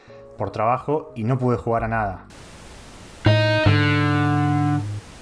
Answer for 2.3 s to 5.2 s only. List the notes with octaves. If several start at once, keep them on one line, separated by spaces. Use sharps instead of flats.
A2 D#4 D#5
G#2 D3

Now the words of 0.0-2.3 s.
por trabajo y no pude jugar a nada.